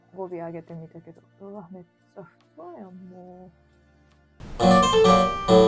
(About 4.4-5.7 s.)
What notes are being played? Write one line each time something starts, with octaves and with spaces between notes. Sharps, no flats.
A#2 F#3
D5
C5
A4
A#2 F#3 G4
A2 F#3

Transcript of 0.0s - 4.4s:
語尾上げてみたけど、うわ、めっちゃ不調やん、も